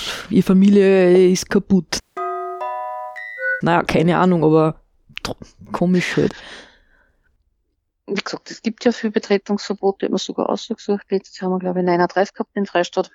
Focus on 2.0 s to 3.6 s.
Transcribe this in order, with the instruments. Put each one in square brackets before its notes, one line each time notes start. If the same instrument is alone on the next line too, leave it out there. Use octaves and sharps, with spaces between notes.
[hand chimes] F#4 F5 D#6
D#5 F#5 B5
A#6 B6
[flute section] C5 F#6